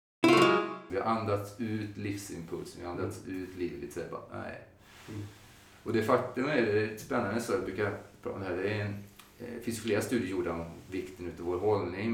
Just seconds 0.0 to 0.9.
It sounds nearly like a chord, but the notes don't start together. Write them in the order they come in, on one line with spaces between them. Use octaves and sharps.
E4 F4 A3 F#3 G#3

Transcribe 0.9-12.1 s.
Vi har andats ut livsimpulsen, vi har andats ut livet. Så bara, nej. Mm. Och det faktum är, det är spännande så jag brukar prata om det här. Det, är en, det finns flera studier gjorda om vikten av vår hållning.